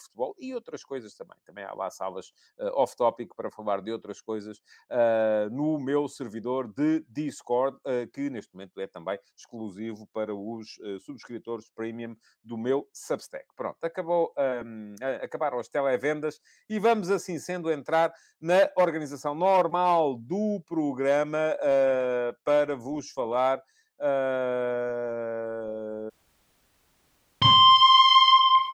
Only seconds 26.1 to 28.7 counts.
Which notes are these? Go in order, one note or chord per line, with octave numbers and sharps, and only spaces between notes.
C6